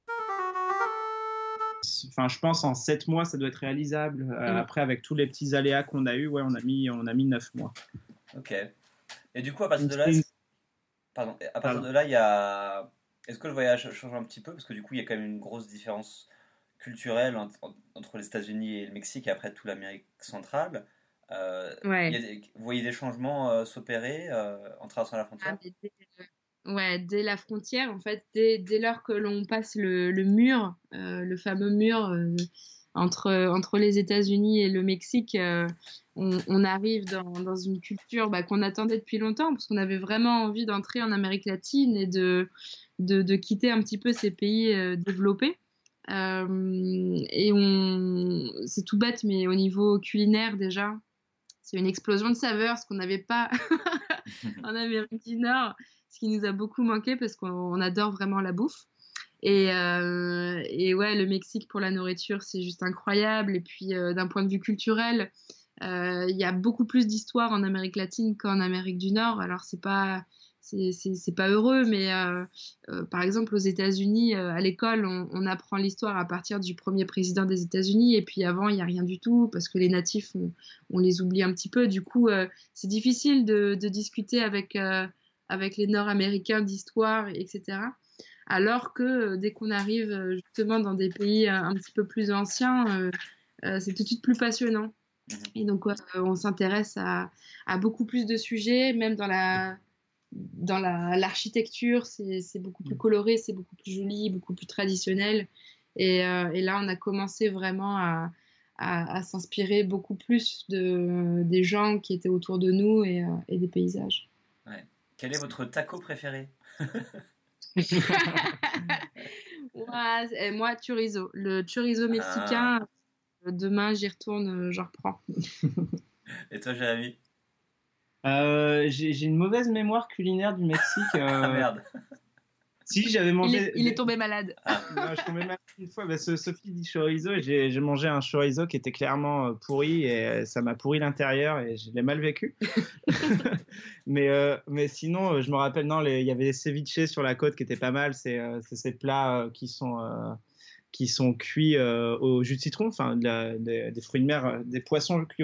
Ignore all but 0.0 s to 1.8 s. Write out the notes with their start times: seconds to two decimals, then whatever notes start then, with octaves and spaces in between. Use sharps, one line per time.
0.08 A#4
0.18 A4
0.28 G4
0.38 F#4
0.54 F#4
0.69 G4
0.80 A#4
0.85 A4
1.60 A4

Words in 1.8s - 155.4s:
enfin je pense en sept mois ça doit être réalisable. Mm. Après avec tous les petits aléas qu'on a eu, ouais on a mis on a mis neuf mois. Ok. Et du coup à partir de là, Pardon. À partir de là, il y a. Est-ce que le voyage change un petit peu? Parce que du coup, il y a quand même une grosse différence culturelle entre les États-Unis et le Mexique et après toute l'Amérique centrale. Euh, vous voyez des changements euh, s'opérer euh, en traversant la frontière? Ah, dès, Ouais, dès la frontière, en fait, dès, dès lors que l'on passe le, le mur, le fameux mur entre, entre les États-Unis et le Mexique, on, arrive dans, une culture bah, qu'on attendait depuis longtemps, parce qu'on avait vraiment envie d'entrer en Amérique latine et de, de, quitter un petit peu ces pays euh, développés. Euh, et on, c'est tout bête, mais au niveau culinaire déjà, c'est une explosion de saveurs, ce qu'on n'avait pas en Amérique du Nord, ce qui nous a beaucoup manqué parce qu'on adore vraiment la bouffe. Et, euh, ouais, le Mexique pour la nourriture, c'est juste incroyable. Et puis d'un point de vue culturel, euh, il y a beaucoup plus d'histoires en Amérique latine qu'en Amérique du Nord. Alors c'est pas c'est pas heureux, mais euh, euh, par exemple aux États-Unis, euh, à l'école, on, apprend l'histoire à partir du premier président des États-Unis, et puis avant, il n'y a rien du tout parce que les natifs, on, on les oublie un petit peu. Du coup, c'est difficile de, de, discuter avec avec les Nord-Américains d'histoire, etc. Alors que dès qu'on arrive justement dans des pays un petit peu plus anciens, c'est tout de suite plus passionnant. Mmh. Et donc, on s'intéresse à, à, beaucoup plus de sujets, même dans la dans l'architecture, c'est beaucoup plus mm. coloré, c'est beaucoup plus joli, beaucoup plus traditionnel. Et, euh, et là, on a commencé vraiment à, à, à s'inspirer beaucoup plus de, des gens qui étaient autour de nous et, euh, et des paysages. Ouais. Quel est votre taco préféré? ouais, Moi, chorizo. Le chorizo mexicain, ah. demain, j'y retourne, j'en reprends. et toi, Jérémy? Euh, j'ai une mauvaise mémoire culinaire du Mexique. Euh... ah merde. Si j'avais mangé. Il est, tombé malade. Ah, non, je tombé malade une fois. Bah, Sophie dit chorizo et j'ai mangé un chorizo qui était clairement euh, pourri et euh, ça m'a pourri l'intérieur et je l'ai mal vécu. mais euh, mais sinon, je me rappelle non, il y avait des ceviches sur la côte qui étaient pas mal. C'est ces plats qui sont qui sont cuits au jus de citron, enfin des fruits de mer, des poissons cuits